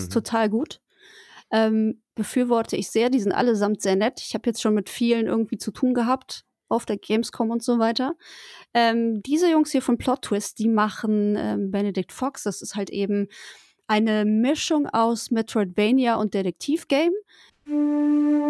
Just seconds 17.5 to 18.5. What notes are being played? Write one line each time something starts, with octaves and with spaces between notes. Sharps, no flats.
D4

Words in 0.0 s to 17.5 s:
Ist total gut. Ähm, befürworte ich sehr. Die sind allesamt sehr nett. Ich habe jetzt schon mit vielen irgendwie zu tun gehabt auf der Gamescom und so weiter. Ähm, diese Jungs hier von Plot Twist, die machen ähm, Benedict Fox. Das ist halt eben eine Mischung aus Metroidvania und Detektivgame.